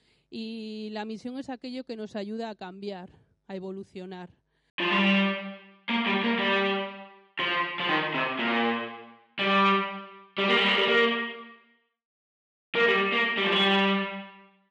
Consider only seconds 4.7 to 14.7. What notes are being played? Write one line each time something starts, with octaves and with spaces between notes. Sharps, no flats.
F3
G3
A#3
G3
A#3
G3
F3
F3
D#3
C3
A#2
G3
G3
A#3
G3
A#3
G3
A#3
A#3
G3
A#3
G3
F3
G3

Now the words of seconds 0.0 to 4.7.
Y la misión es aquello que nos ayuda a cambiar, a evolucionar.